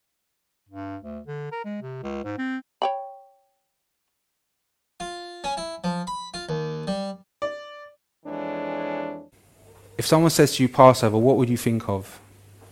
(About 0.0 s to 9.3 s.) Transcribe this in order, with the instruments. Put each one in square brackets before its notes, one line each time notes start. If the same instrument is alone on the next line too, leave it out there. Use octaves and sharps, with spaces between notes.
[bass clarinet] G2
D2
D3
A#4
G#3
C3
C#2
G#2
C4
[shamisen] C#5 G5 B5
[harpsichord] F4
C#4
E4
F3
B5
F4
D#2
G3
[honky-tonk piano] D5
[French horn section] F2 E3 G#3 D4 C#5